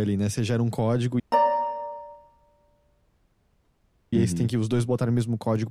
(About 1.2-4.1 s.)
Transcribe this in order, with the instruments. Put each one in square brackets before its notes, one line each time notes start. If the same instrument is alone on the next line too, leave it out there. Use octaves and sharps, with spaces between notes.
[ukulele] D5 A#5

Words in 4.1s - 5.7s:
e uhum. aí você tem que os dois botarem o mesmo código